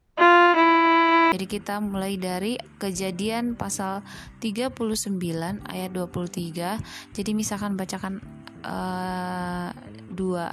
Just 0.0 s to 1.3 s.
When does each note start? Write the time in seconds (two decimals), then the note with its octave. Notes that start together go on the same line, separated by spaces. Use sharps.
0.18 F4
0.56 E4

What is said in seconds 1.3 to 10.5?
Jadi kita mulai dari kejadian pasal 39 ayat 23. Jadi misalkan bacakan uh, dua